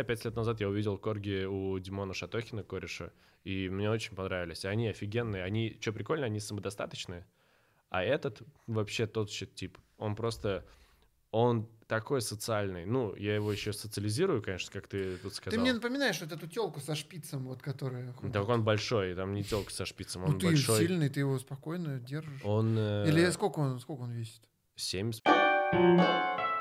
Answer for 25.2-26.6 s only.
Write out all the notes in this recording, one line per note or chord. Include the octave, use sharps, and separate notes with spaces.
D4 F#4 D5 G5
F3 F#3
C#4 A4 C5 F#5
E5